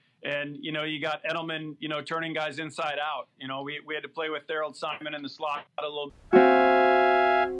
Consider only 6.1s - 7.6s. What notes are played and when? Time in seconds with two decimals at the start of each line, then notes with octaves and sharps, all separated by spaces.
6.33 C4 F#4 E5 F5 G#5